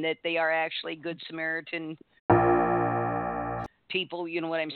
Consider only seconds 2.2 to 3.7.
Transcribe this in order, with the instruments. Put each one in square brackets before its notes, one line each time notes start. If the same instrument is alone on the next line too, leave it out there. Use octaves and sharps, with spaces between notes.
[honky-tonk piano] A#1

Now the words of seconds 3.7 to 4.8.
people. You know what I'm